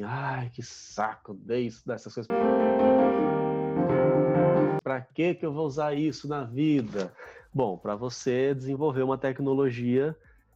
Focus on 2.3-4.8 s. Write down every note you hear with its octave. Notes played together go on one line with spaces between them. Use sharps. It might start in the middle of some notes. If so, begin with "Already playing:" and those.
Already playing: G3 A#3
A3 C4
A3 C4
A3 C4
G3 A#3
D#3 G3
D3 F3
C3 D#3
D3
D3
D#3
D3 F3
D#3 G3